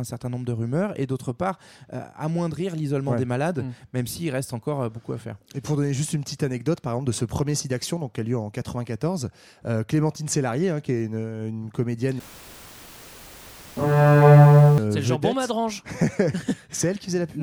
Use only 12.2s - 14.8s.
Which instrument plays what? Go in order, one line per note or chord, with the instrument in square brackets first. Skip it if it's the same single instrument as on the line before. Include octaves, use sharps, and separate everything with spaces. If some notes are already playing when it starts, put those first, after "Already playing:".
[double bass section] D3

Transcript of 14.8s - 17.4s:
euh, C'est le jambon Madrange. C'est elle qui faisait la pub?